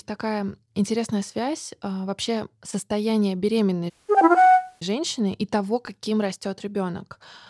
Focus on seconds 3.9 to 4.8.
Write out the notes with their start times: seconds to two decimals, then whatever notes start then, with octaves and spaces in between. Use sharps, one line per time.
4.09 G#4
4.16 G5
4.22 E4
4.29 F4
4.36 F#5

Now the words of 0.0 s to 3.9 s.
такая интересная связь а, вообще состояния беременной